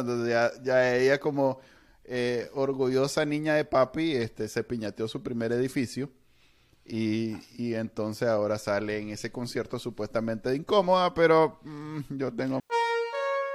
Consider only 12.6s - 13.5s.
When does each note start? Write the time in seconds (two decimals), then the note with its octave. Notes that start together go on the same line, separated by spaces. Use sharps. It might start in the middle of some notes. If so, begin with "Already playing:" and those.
12.71 A#4
13.13 C#5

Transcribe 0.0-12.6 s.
Entonces ya, ella como eh, orgullosa niña de papi este, se piñateó su primer edificio. Y, y, entonces ahora sale en ese concierto supuestamente de incómoda, pero mm, yo tengo